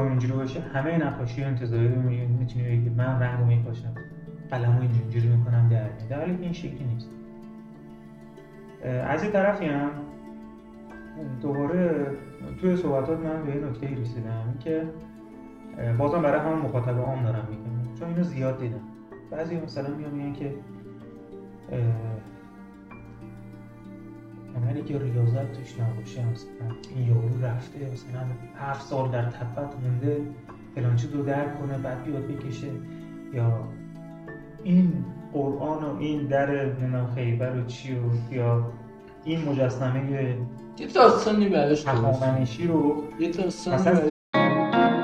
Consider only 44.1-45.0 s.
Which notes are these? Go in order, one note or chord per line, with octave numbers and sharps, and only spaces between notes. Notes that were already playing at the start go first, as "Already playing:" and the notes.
C#3 F3 G#3 C#4 D#4
F3 A#3 C4 F4 A#4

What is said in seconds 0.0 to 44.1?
اینجوری باشه همه نقاشی انتظاری رو می‌تونی بگی من رنگو میپاشم قلمو اینجوری می‌کنم در در حالی این شکلی نیست. از این طرفی هم دوباره توی صحبتات من به این نکته رسیدم که بازم برای همون مخاطب عام دارم میگم. چون اینو زیاد دیدم. بعضی مثلا میان میگن که عملی که ریاضت توش نباشه مثلا این یارو رفته مثلا هفت سال در تپت مونده فلان رو درک کنه بعد بیاد بکشه. یا این قرآن و این در خیبر و چی و یا این مجسمه یه داستانی براش هخامنشی رو یه داستانی مثلا